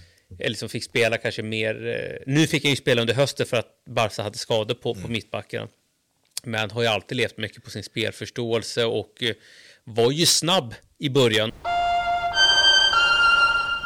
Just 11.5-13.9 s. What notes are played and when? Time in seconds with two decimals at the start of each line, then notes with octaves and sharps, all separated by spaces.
11.65 F5
12.34 G6
12.96 F6